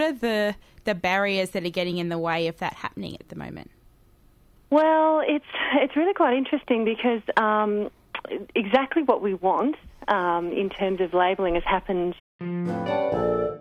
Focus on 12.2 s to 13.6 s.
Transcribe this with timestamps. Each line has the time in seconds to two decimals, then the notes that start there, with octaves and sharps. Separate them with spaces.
12.41 F3
12.65 F2 A2 D3 B4
12.86 G3 C#4 C#5 D5 F#5 A5
13.12 A#1 D3 A4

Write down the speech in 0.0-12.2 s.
are the the barriers that are getting in the way of that happening at the moment? Well, it's it's really quite interesting because um, exactly what we want um, in terms of labelling has happened